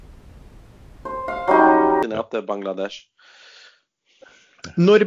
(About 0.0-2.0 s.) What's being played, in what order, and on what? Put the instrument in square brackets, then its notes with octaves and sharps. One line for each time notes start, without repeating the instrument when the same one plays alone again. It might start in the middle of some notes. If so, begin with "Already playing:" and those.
[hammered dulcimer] C5
F5
F#3 G3 C#4 D#4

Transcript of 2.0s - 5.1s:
de ned til Bangladesh. Når